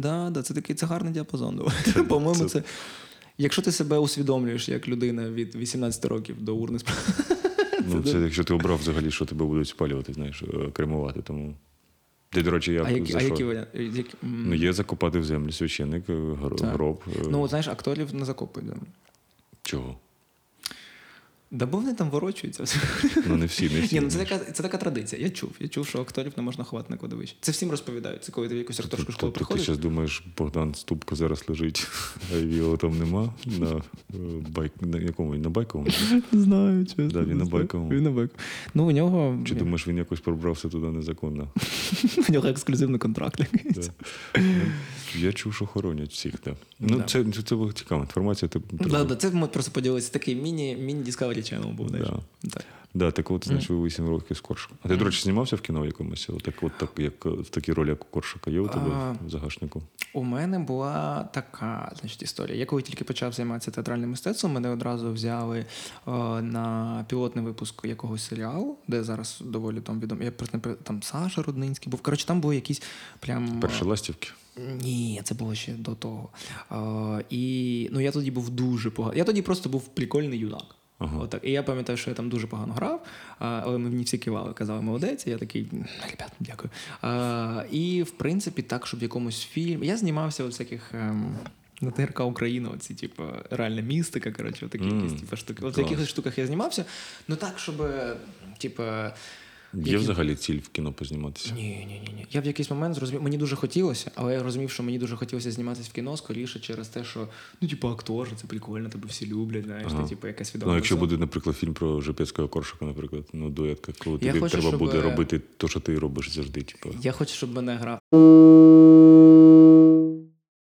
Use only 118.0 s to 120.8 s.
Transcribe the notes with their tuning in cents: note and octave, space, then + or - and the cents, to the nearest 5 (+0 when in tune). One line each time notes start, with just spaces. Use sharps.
D#3 +45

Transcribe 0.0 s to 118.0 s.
Да, да, це такий це гарний діапазон. По-моєму, це... Якщо ти себе усвідомлюєш як людина від 18 років до урни з прахом. Ну, це якщо ти обрав взагалі, що тебе будуть спалювати, знаєш, е, кремувати. Тому. Ти, до речі, як А за а що? які варіанти? Які... м, Ну, є закопати в землю священник, гроб. так. е, Ну, от, знаєш, акторів не закопують землю. Чого? Да бо вони там ворочуються. Ну, не всі, не всі. Ні, ну це така, це така традиція. Я чув. Я чув, що акторів не можна ховати на кладовищі. Це всім розповідають. Це коли ти в якусь акторську школу Тобто ти приходиш. зараз думаєш, Богдан Ступко зараз лежить, а його там нема на е, байк, на якому на байковому? Знаю, чесно. Да, він на байковому. Він на байковому. Ну, у нього, Чи думаєш, він якось пробрався туди незаконно? у нього ексклюзивний контракт. Я чув, що хоронять всіх. Ну, це, була цікава інформація. Ти, це ми просто поділилися. Такий міні, міні Discovery Channel був, знаєш. Так. Да, так от, знаєш, ви 8 років з Коршиком. А ти, до речі, знімався в кіно якомусь? Так, от, так, як, в такій ролі, як у Коршика, є у тебе А. в загашнику? У мене була така значить, історія. Я коли тільки почав займатися театральним мистецтвом, мене одразу взяли е, на пілотний випуск якогось серіалу, де зараз доволі там відомо. Я просто не там Саша Руднинський був. Коротше, там були якісь прям. Перші ластівки? Ні, це було ще до того. Е, і ну, я тоді був дуже поганий. Я тоді просто був прикольний юнак. Отак. І я пам'ятаю, що я там дуже погано грав, але мені всі кивали, казали, молодець. І я такий, ребят, дякую. А, і в принципі, так, щоб в якомусь фільмі. Я знімався у всяких. Ем... На ТРК Україна, оці, типу, реальна містика, коротше, такі mm, якісь типу, штуки. От в якихось штуках я знімався. Ну так, щоб, типу. Є взагалі ціль в кіно позніматися? Ні, ні, ні, ні. Я в якийсь момент зрозумів, мені дуже хотілося, але я розумів, що мені дуже хотілося зніматися в кіно скоріше через те, що ну, типу, актор, це прикольно, тебе всі люблять, знаєш, Ага. ти типу якась відома. Ну, якщо буде, наприклад, фільм про Жепецького Коршика, наприклад, ну, дуетка, коли Я тобі хочу, треба щоб- буде робити те, що ти робиш завжди. Типу. Я хочу, щоб мене грав.